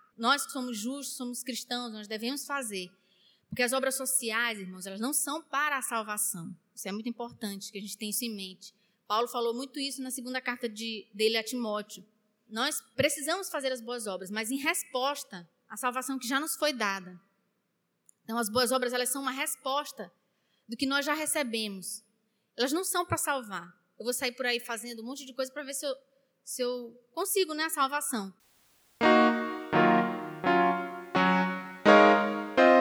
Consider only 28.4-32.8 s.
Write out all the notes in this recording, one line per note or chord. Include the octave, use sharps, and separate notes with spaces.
A#3 D#4 F#4
D#3 F#3 A#3 F4 A#4
F#3 C#4 F4
F#3 C#4 F#4
G#3 D#4 A#4 C#5 F5
C4 F4 C5 D#5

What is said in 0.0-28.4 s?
Nós que somos justos, somos cristãos, nós devemos fazer. Porque as obras sociais, irmãos, elas não são para a salvação. Isso é muito importante que a gente tenha isso em mente. Paulo falou muito isso na segunda carta de, dele a Timóteo. Nós precisamos fazer as boas obras, mas em resposta à salvação que já nos foi dada. Então, as boas obras, elas são uma resposta do que nós já recebemos. Elas não são para salvar. Eu vou sair por aí fazendo um monte de coisa para ver se eu, se eu consigo né, a salvação.